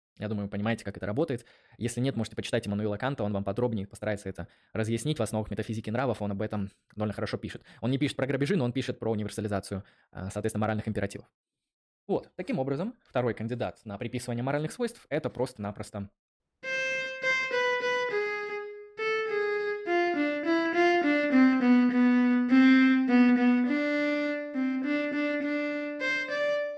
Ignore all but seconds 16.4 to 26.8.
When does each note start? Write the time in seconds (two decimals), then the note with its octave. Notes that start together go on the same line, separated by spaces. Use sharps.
16.65 C5
17.23 C5
17.53 B4
17.82 B4
18.11 G#4
18.99 A4
19.28 G#4
19.87 F4
20.16 D4
20.45 E4
20.74 F4
21.04 D4
21.32 C4
21.62 B3
21.91 B3
22.50 C4
23.09 B3
23.38 B3
23.67 D4
24.55 C4
24.84 D4
25.13 D4
25.43 D4
26.01 C5
26.30 D5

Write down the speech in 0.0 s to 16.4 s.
Я думаю, вы понимаете, как это работает. Если нет, можете почитать Иммануила Канта, он вам подробнее постарается это разъяснить в основах метафизики нравов, он об этом довольно хорошо пишет. Он не пишет про грабежи, но он пишет про универсализацию, а, соответственно, моральных императивов. Вот, таким образом, второй кандидат на приписывание моральных свойств– это просто-напросто